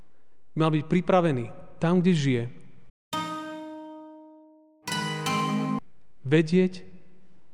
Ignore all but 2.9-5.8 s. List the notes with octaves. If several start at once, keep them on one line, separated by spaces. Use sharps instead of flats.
D#4
D#3 G#3 B4 B5
C4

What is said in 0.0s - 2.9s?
mal byť pripravený tam, kde žije,